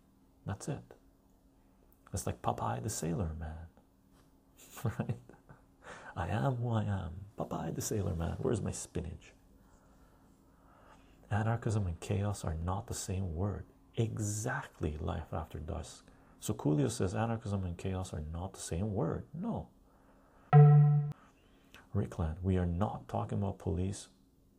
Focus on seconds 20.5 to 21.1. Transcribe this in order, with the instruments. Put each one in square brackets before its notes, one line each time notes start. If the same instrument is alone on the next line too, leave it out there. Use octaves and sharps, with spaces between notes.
[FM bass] D3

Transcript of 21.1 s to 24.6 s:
Rickland, we are not talking about police